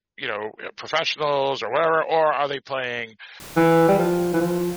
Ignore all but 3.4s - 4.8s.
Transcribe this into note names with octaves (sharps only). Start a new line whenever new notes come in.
E3
G3
F3
E3
F3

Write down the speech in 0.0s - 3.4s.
you know, professionals or whatever, or are they playing